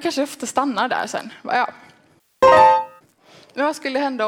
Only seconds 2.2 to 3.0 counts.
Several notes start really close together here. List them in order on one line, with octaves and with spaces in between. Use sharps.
C5 A#5 D#5 A5